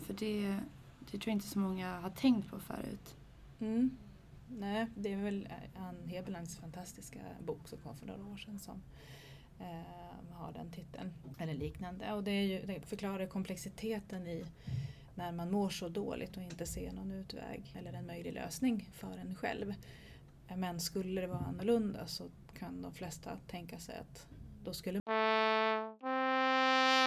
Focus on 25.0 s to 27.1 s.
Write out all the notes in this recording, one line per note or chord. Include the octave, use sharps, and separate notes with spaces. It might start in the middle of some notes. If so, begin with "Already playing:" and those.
A3
C4